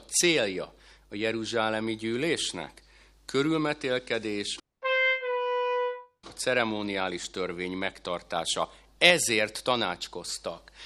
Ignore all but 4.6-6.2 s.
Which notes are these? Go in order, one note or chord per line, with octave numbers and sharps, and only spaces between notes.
C5
B4